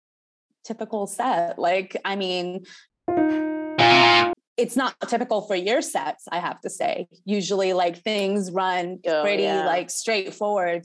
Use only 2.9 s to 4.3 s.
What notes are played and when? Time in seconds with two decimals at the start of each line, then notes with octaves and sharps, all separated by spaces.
3.08 F4
3.17 D#4
3.79 A#2 F4
3.90 C3
4.01 A#2